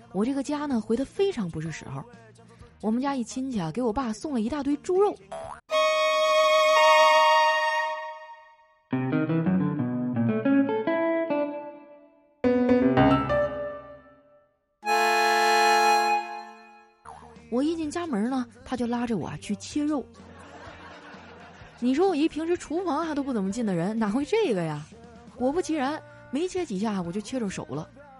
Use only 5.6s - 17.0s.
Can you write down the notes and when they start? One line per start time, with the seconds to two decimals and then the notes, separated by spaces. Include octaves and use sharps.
5.71 D#5 C#6
6.76 A#5
8.93 C3
9.12 D#3
9.29 E3
9.46 F#2
9.60 D3
9.79 B2
10.16 A#2
10.29 A3
10.45 C#4
10.69 A4
10.87 E4
11.30 D4
12.44 B3
12.69 B3
12.82 C3
12.97 C#2
13.11 E6
13.29 D5
14.85 A3 F4 G#5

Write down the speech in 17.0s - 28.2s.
我一进家门呢，他就拉着我去切肉。你说我一平时厨房还都不怎么进的人，哪会这个呀？果不其然，没切几下我就切着手了，